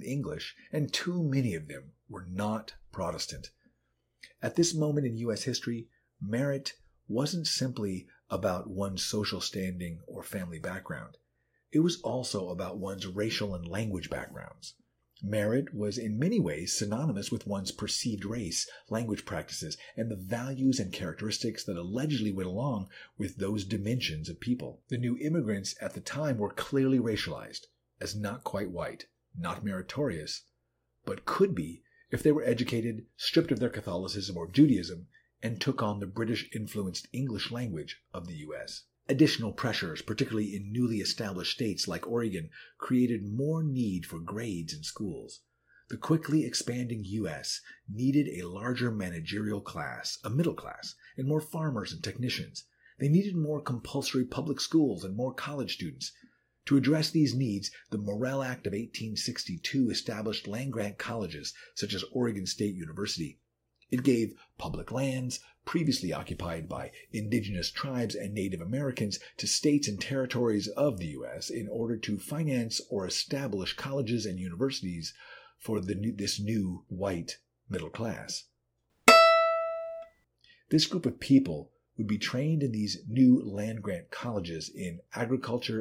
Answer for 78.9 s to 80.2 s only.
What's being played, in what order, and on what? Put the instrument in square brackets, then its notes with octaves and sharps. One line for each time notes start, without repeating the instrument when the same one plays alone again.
[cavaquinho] E5